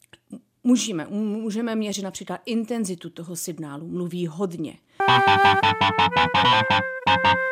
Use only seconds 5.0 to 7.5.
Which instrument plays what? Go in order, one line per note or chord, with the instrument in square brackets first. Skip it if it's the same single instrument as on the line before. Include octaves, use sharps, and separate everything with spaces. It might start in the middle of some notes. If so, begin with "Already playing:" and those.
Already playing: [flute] G4
[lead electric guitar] B2
G2
G2
[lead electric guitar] G2 [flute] A4
[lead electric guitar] G2
[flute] A4
[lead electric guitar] F#2
[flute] B4
[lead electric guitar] E2
[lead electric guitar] F#2 [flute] C5
[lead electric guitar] B2 [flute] B4
[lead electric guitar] A2 [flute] C5
[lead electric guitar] G2
[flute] B4
[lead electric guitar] F#2 [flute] C5
[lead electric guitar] F#2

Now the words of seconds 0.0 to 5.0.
Můžeme, můžeme měřit například intenzitu toho signálu, mluví hodně,